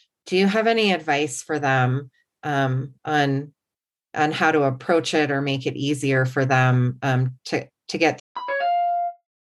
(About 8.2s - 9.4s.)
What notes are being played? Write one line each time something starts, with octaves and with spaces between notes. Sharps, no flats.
B5
C#5
F5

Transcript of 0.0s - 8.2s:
do you have any advice for them um, on on how to approach it or make it easier for them um, to to get